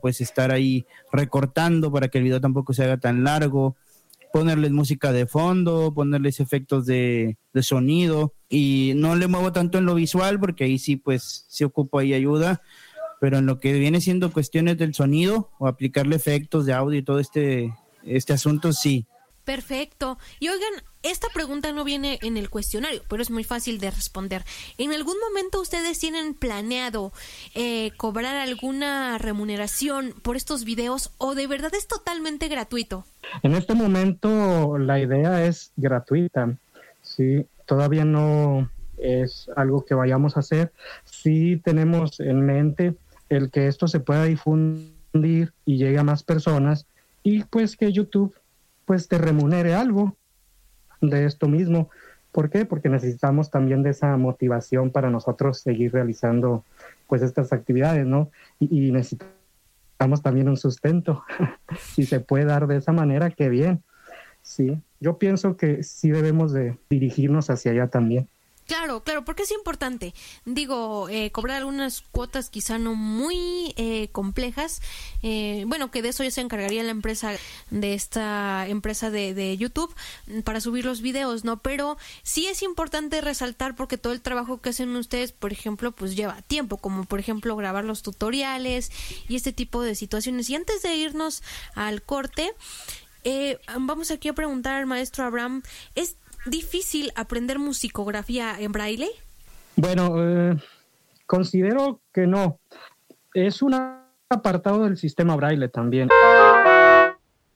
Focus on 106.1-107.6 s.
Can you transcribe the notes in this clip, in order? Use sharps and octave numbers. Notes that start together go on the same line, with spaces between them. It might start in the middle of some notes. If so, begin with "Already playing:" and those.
Already playing: A#4 C5
A#3
G#4
G4
E3 E4 F#4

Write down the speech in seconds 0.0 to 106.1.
pues estar ahí recortando para que el video tampoco se haga tan largo, ponerles música de fondo, ponerles efectos de, de sonido y no le muevo tanto en lo visual porque ahí sí pues se ocupa ahí ayuda, pero en lo que viene siendo cuestiones del sonido o aplicarle efectos de audio y todo este, este asunto, sí. Perfecto. Y oigan, esta pregunta no viene en el cuestionario, pero es muy fácil de responder. ¿En algún momento ustedes tienen planeado eh, cobrar alguna remuneración por estos videos o de verdad es totalmente gratuito? En este momento la idea es gratuita. Sí, todavía no es algo que vayamos a hacer. Sí tenemos en mente el que esto se pueda difundir y llegue a más personas y pues que YouTube pues te remunere algo de esto mismo. ¿Por qué? Porque necesitamos también de esa motivación para nosotros seguir realizando pues estas actividades, ¿no? Y, necesitamos también un sustento. si se puede dar de esa manera, qué bien. Sí, yo pienso que sí debemos de dirigirnos hacia allá también. Claro, claro, porque es importante. Digo, eh, cobrar algunas cuotas quizá no muy eh, complejas. Eh, bueno, que de eso ya se encargaría la empresa de esta empresa de, de, YouTube para subir los videos, ¿no? Pero sí es importante resaltar porque todo el trabajo que hacen ustedes, por ejemplo, pues lleva tiempo, como por ejemplo grabar los tutoriales y este tipo de situaciones. Y antes de irnos al corte, vamos aquí a preguntar al maestro Abraham, ¿es difícil aprender musicografía en braille? Bueno, eh, considero que no. Es un apartado del sistema braille también.